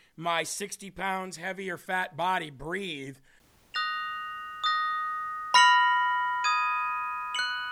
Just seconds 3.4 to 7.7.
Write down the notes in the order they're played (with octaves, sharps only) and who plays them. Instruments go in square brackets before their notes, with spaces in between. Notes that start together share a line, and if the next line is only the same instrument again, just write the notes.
[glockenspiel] D#6 F#6 A#6 F7
D#6 F#6 A#6
B5 F6 A#6 C#7 F#7
D#6 G#6 D#7
F#6 C#7 F#7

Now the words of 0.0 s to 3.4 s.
my 60 pounds heavier fat body breathe